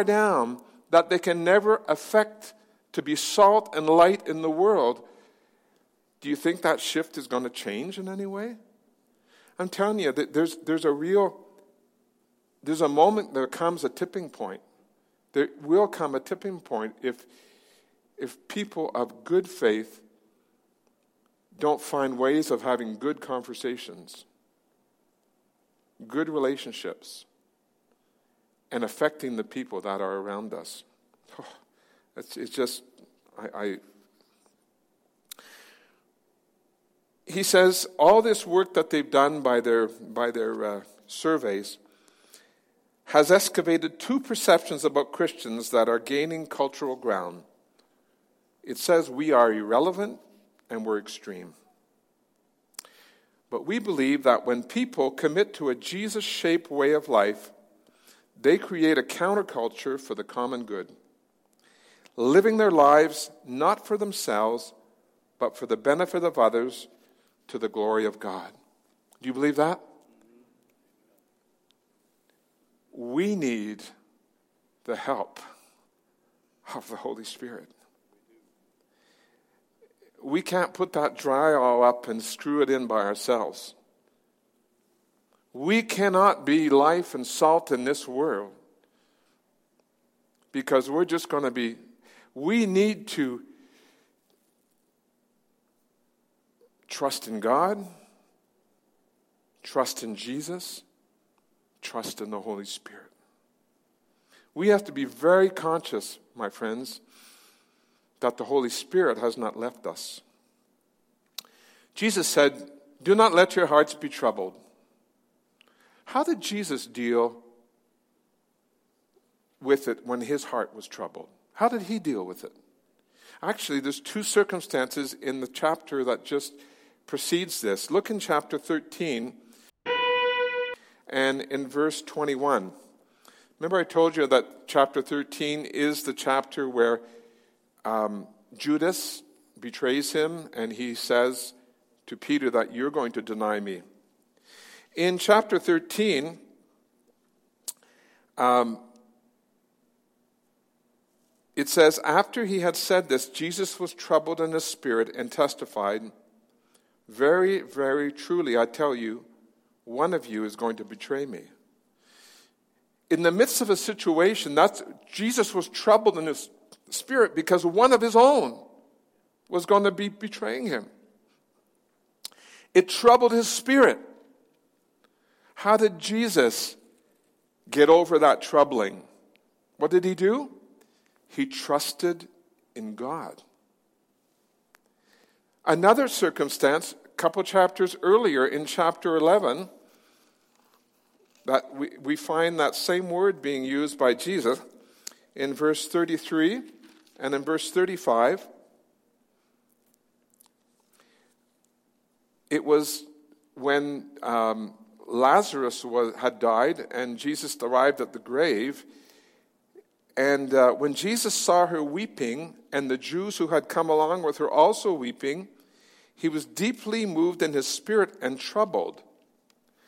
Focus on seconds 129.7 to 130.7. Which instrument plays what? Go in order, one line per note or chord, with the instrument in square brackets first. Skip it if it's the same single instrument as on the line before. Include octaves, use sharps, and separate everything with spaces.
[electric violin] B4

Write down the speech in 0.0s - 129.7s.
down that they can never affect to be salt and light in the world, do you think that shift is going to change in any way? I'm telling you that there's, there's a real, there's a moment there comes a tipping point. There will come a tipping point if, if people of good faith don't find ways of having good conversations, good relationships, and affecting the people that are around us. Oh, it's, it's just, I, I he says all this work that they've done by their, by their uh, surveys has excavated two perceptions about Christians that are gaining cultural ground. It says we are irrelevant and we're extreme. But we believe that when people commit to a Jesus shaped way of life, they create a counterculture for the common good, living their lives not for themselves, but for the benefit of others to the glory of God. Do you believe that? We need the help of the Holy Spirit. We can't put that drywall up and screw it in by ourselves. We cannot be life and salt in this world because we're just going to be, we need to Trust in God, trust in Jesus, trust in the Holy Spirit. We have to be very conscious, my friends, that the Holy Spirit has not left us. Jesus said Do not let your hearts be troubled. How did Jesus deal with it when his heart was troubled? How did he deal with it? Actually, there's two circumstances in the chapter that just precedes this. Look in chapter 13